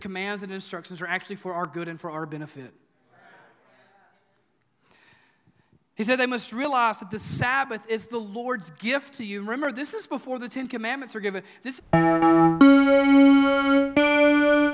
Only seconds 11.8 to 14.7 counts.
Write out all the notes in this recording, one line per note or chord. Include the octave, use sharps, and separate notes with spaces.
E3
E3
C#4
D4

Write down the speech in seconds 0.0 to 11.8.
commands and instructions are actually for our good and for our benefit. He said they must realize that the Sabbath is the Lord's gift to you. Remember, this is before the Ten Commandments are given. This